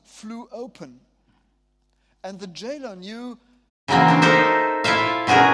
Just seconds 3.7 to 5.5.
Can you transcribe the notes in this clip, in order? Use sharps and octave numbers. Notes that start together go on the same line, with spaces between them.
C#3 E3 F#3 A#3 C4
C4 D4
D#4 A4 A#4 C5 E5
E4 F4 A4 E5 F5
B2 C#4 F#4 G#4 A#4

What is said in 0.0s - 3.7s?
flew open, And the jailer knew